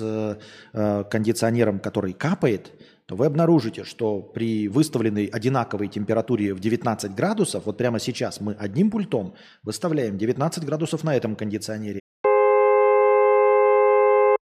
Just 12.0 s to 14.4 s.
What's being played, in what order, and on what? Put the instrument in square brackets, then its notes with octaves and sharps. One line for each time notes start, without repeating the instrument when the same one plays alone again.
[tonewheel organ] G#4 C5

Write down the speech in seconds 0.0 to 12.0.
э, кондиционером, который капает, вы обнаружите, что при выставленной одинаковой температуре в 19 градусов, вот прямо сейчас мы одним пультом выставляем 19 градусов на этом кондиционере